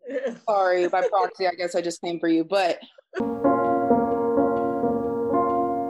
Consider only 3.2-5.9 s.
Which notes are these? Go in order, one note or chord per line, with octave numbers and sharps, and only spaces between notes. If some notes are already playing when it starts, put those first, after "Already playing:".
Already playing: A#3 C#4
C#4 F4
A#3
C#4 F4
A#3
C#4 F4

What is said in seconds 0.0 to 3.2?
Sorry, by proxy, I guess I just came for you. But,